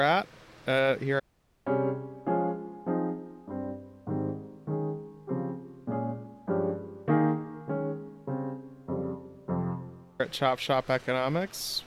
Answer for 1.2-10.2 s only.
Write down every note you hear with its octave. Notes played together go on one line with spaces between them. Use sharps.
C3 G3 C#4 G#4
F3 G#3 C#4 F4 G#4
F3 C4 D#4 G#4
G2 G3 C4
G#2 D#3 G3 C4
D#3 G#3 C#4 G#4
C#3 F3 C4 G4
A#2 G#3 C#4 G#4
G2 F3 G#3 C#4 G4
D#3 A#3 D#4 G#4
D#3 G#3 C#4
C#3 G3 C4
F2 C#3 G3
F2 C3 F3 C4